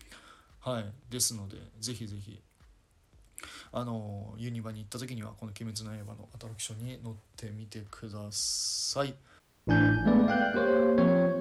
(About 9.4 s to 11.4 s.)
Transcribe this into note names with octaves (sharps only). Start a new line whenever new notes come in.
A1 A2 D4 G#5 G6
G#3 A3 B3 B4 D5
F5 G5 F#6 G6
A#3 G4 C5 C#5
F3 C4 C#5